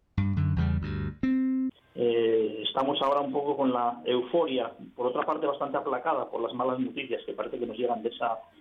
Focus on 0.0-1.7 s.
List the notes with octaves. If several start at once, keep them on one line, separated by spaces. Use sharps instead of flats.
G2
F#2 D3
E2 C#3 G3
D2 G2
C4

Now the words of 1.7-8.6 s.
eh, estamos ahora un poco con la euforia, por otra parte bastante aplacada por las malas noticias que parece que nos llegan de esa